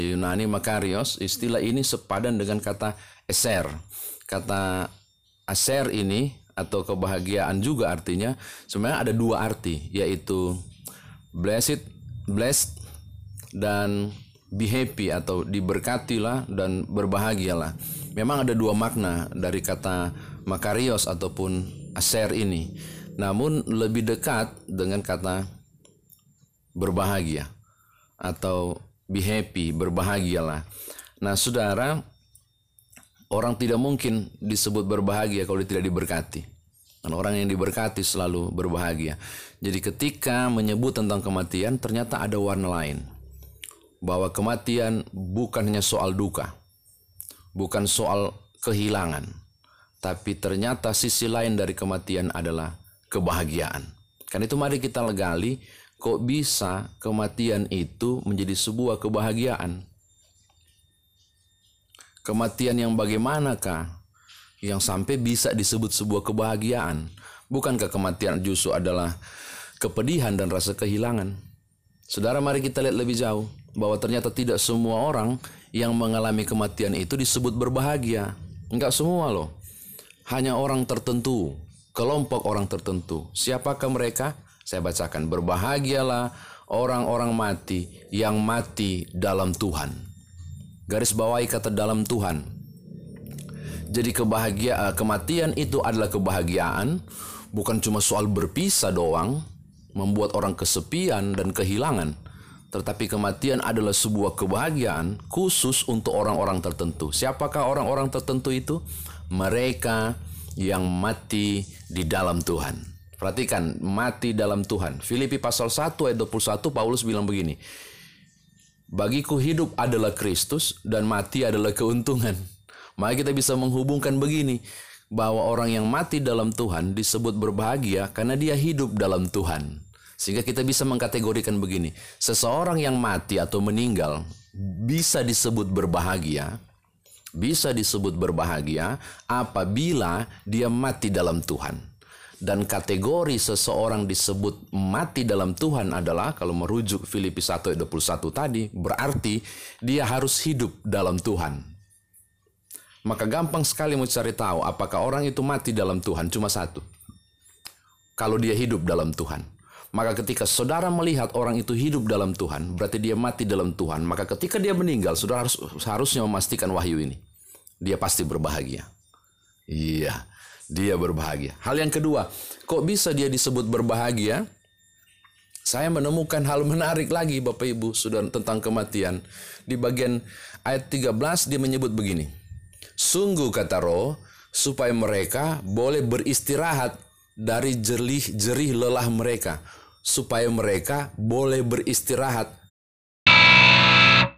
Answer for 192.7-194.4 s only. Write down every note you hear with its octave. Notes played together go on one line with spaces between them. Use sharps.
B1 E4